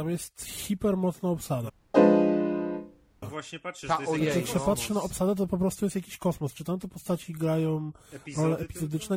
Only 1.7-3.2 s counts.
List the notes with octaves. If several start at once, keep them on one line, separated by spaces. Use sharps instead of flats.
F3 G#3 D4 B4 C5 D#5